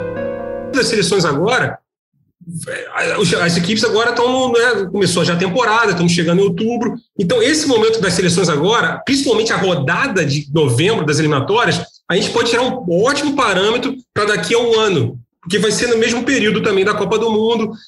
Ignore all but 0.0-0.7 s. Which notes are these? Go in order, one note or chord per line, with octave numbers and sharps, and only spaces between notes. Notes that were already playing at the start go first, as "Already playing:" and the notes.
Already playing: G#2 F3 B4 C5
A#3 C#5
A#3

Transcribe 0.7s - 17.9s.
das seleções agora, as equipes agora estão, né, começou já a temporada, estamos chegando em outubro. Então, esse momento das seleções agora, principalmente a rodada de novembro das eliminatórias, a gente pode tirar um ótimo parâmetro para daqui a um ano, porque vai ser no mesmo período também da Copa do Mundo,